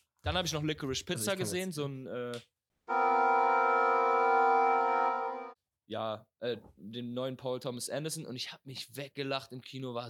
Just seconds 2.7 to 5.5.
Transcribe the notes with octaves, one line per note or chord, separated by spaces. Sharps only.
B3 C4 F4 A#4